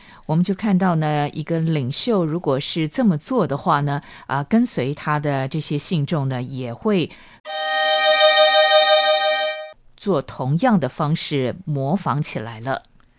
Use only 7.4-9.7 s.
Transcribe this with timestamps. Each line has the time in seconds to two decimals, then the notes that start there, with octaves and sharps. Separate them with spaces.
7.51 D#5 G5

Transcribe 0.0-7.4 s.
我们就看到呢，一个领袖如果是这么做的话呢，啊，跟随他的这些信众呢，也会。